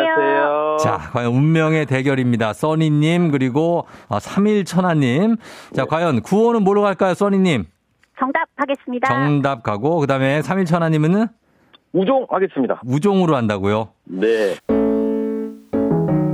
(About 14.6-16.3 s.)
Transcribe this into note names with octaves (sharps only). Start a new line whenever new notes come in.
A3 C#4
A3 C#4
E3 G#3
D#3 F#3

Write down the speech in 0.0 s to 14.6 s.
안녕하세요. 자, 과연 운명의 대결입니다. 써니님, 그리고 아, 3일천하님. 자, 과연 구호는 뭐로 갈까요, 써니님? 정답 하겠습니다. 정답 가고, 그 다음에 3일천하님은 우종 하겠습니다. 우종으로 한다고요? 네.